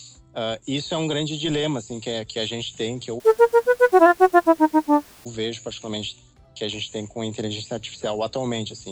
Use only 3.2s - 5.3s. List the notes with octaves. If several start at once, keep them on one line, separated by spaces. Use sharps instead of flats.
A4
A#4
A#4
B4
B4
F#4
E4
F4
F#4
F4
E4
D#4
D#4
D4